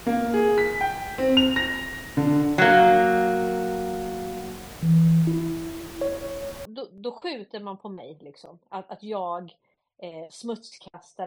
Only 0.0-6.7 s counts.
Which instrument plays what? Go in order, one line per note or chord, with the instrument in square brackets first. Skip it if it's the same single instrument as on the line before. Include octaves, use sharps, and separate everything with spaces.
[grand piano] A#3
G#4
B6
G5
C4
F7
A#6
D3
[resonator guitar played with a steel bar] F#3 A#3
[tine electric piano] E3
E4
C#5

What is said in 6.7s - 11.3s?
då, då skjuter man på mig liksom, att, att jag eh, smutskastar,